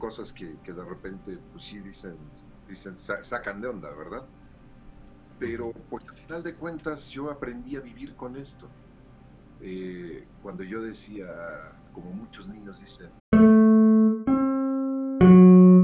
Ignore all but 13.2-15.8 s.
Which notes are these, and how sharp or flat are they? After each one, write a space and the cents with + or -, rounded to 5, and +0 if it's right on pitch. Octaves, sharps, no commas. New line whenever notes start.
A3 -5
C4 +40
F#3 -20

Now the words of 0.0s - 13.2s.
cosas que, que de repente, pues sí dicen, dicen, sa- sacan de onda, ¿verdad? Pero pues al final de cuentas yo aprendí a vivir con esto. Eh, cuando yo decía, como muchos niños dicen,